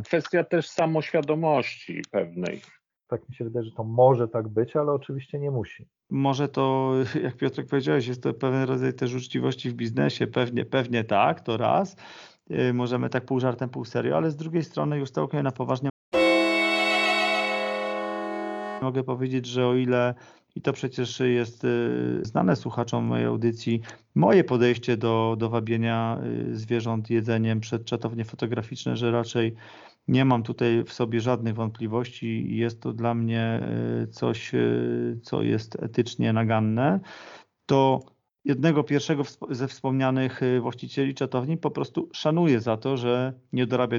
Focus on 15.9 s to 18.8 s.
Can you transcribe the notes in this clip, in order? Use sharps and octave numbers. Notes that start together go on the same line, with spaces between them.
G#3 E4 F#4 C5 E5 F#5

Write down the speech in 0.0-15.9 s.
Kwestia też samoświadomości pewnej. Tak mi się wydaje, że to może tak być, ale oczywiście nie musi. Może to, jak Piotrek powiedziałeś, jest to pewien rodzaj też uczciwości w biznesie. Pewnie, pewnie tak, to raz. Y, możemy tak pół żartem, pół serio, ale z drugiej strony już całkiem na poważnie